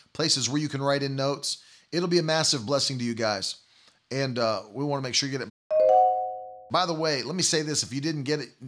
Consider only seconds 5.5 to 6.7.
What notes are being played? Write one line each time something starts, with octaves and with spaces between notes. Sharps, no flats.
D#5
C5
F#5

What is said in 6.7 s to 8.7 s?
By the way, let me say this if you didn't get it